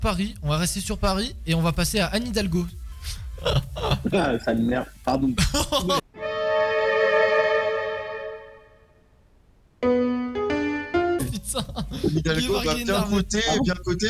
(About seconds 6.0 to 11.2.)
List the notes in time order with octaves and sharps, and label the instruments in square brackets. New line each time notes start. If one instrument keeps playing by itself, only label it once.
[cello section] A4 C#5 D#5
[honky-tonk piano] B3
G#4
D4
F4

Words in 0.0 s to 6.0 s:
Paris, on va rester sur Paris et on va passer à Anne Hidalgo. Ah, ça m'énerve, pardon. oh